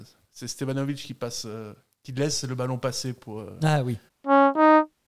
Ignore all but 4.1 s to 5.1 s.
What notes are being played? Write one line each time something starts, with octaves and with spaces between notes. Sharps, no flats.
C#4
D#4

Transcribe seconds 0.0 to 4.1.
c'est Stevanovic qui passe, euh, qui laisse le ballon passer pour, euh, Ah oui.